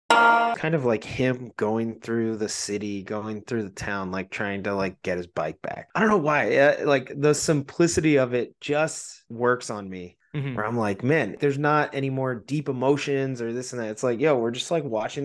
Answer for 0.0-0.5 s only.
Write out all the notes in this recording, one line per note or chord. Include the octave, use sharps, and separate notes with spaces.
A#3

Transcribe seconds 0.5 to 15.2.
kind of like him going through the city, going through the town, like trying to like get his bike back. I don't know why. Uh, like the simplicity of it just works on me. Mhm. where I'm like, man, there's not any more deep emotions or this and that. It's like, yo, we're just like watching